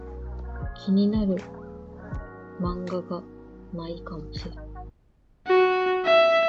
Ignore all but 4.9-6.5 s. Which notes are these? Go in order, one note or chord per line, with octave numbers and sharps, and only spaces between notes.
F#4
E5